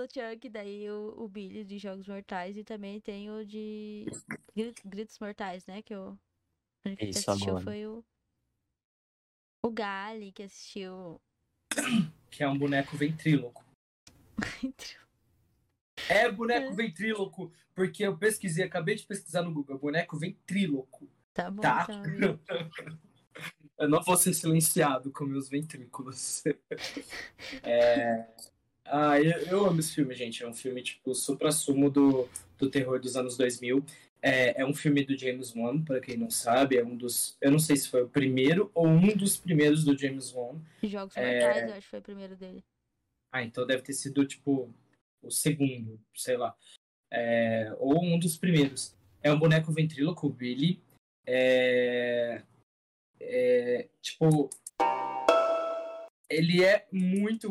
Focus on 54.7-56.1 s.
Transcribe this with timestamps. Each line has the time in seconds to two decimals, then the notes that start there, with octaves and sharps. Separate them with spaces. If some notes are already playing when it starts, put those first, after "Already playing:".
54.80 C3 G3
55.28 E5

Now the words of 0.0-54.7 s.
do Chuck, daí o, o Billy de Jogos Mortais e também tem o de Gri- Gritos Mortais, né? Que eu, gente que Isso, assistiu agora. foi o. O Gali que assistiu. Que é um boneco ventríloco. É boneco ventríloco, porque eu pesquisei, acabei de pesquisar no Google, boneco ventríloco. Tá bom, Tá. então. Eu não vou ser silenciado com meus ventrículos. É... Ah, eu, eu amo esse filme, gente. É um filme, tipo, supra-sumo do, do terror dos anos 2000. É, é um filme do James Wan, para quem não sabe. É um dos... Eu não sei se foi o primeiro ou um dos primeiros do James Wan. Jogos É. Mortais, eu acho que foi o primeiro dele. Ah, então deve ter sido, tipo, o segundo, sei lá. É, ou um dos primeiros. É um boneco ventríloco, Billy. É, é, tipo,